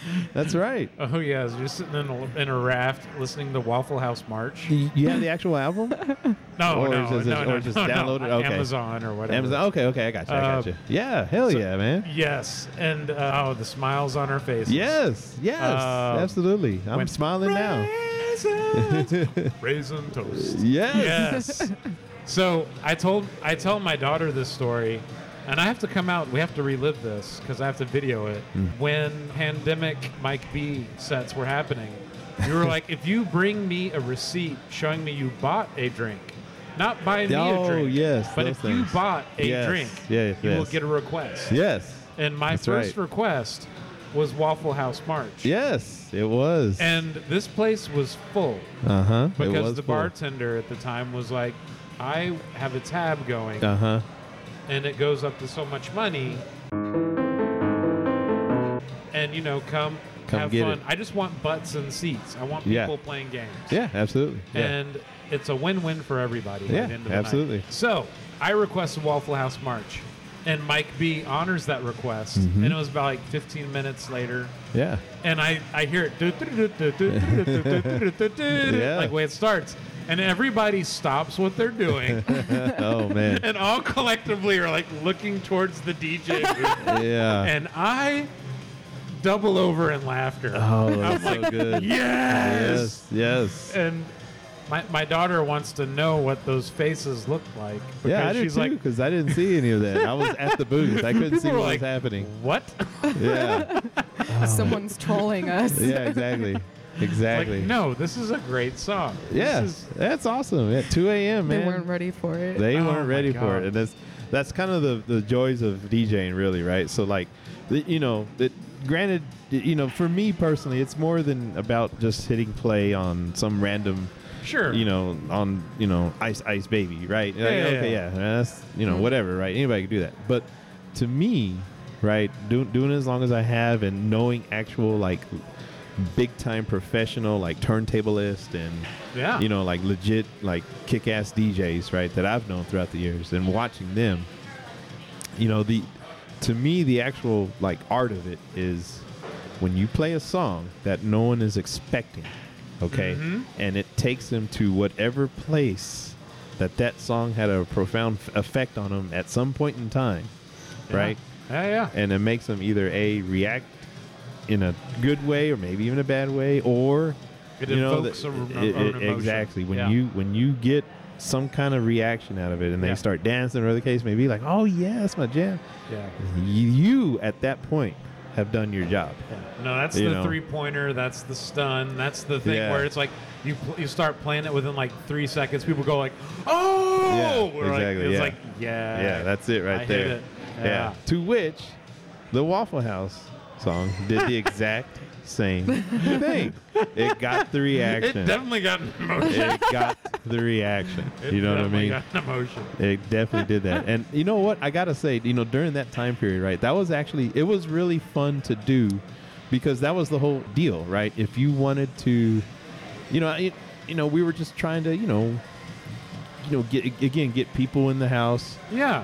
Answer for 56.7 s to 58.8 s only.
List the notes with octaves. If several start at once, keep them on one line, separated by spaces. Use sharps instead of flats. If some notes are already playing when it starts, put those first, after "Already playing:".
G#2
E3
C4
A3
G#2
E3
C4
A3
B2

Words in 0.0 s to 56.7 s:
That's right. Oh yeah, you're sitting in a, in a raft listening to Waffle House March. You you have the actual album? No, Or no, just- no, or no, just no, no, download it? Okay. Amazon or whatever. Amazon. Okay, okay, I got you. I got Uh, you. Yeah, hell so- yeah, man. Yes, and uh, oh, the smiles on her face. Yes, yes, Uh, absolutely. I'm smiling now. Raisin, raisin toast. Yes. Yes. so I told I tell my daughter this story, and I have to come out. We have to relive this because I have to video it. Mm. When pandemic Mike B sets were happening, you were like, if you bring me a receipt showing me you bought a drink, not buy me Oh, a drink, yes, but if you bought a Yes, drink, yes, you will get a request. Yes. And my That's first right. request was Waffle House March. Yes, it was. And this place was full uh huh. because the bartender at the time was like, I have a tab going Uh huh. And it goes up to so much money